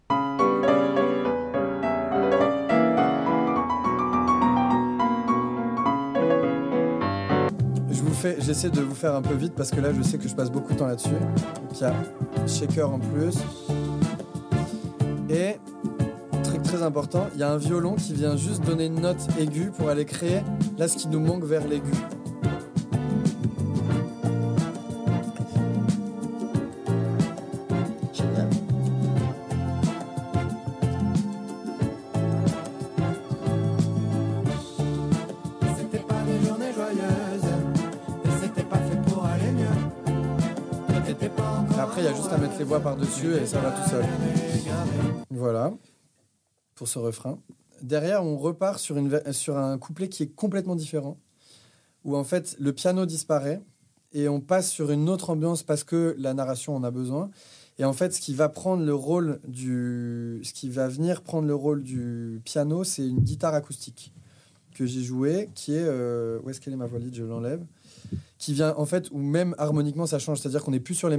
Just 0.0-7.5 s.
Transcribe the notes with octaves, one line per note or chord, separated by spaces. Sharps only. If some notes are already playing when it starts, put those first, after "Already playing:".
C#3 B5
G3 B3 C#6
C#5
C#3 D5
G3 B3 C#5
E2 B4
C#3 G3 C#5
E2 E5
C#3 G3 F#5
B4
C#5
C#3 D5
E3 A#3 E5
C#3 F#5
E3 A#3 B5
D6
E2 C#6
B5
B2 F#3 C#6
D6
E2 D6
C#6
B2 F#3 A#5
G5
B2 A#5
A#3 B5
B2 C#6
A#3
C#6
C#3 B5
E3 B3 B4 C#5
C#5
C#3
E3 B3
G2
D3 F#3 B3